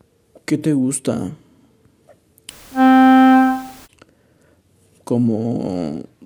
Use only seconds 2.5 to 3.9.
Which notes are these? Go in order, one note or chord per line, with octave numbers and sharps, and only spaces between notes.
C4